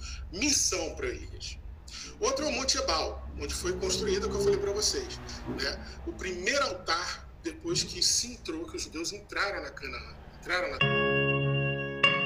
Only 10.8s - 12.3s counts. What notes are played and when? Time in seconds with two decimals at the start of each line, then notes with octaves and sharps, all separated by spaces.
10.81 C#2 C#3 G#3 C#5
11.42 C#2 C#3 G#3
12.04 D#3 F#3 A#3 F#4 C#5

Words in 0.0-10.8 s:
missão para Elias. Outro é o Monte Ebal, onde foi construído o que eu falei para vocês. Né? O primeiro altar, depois que se entrou, que os judeus entraram na Canaã, entraram na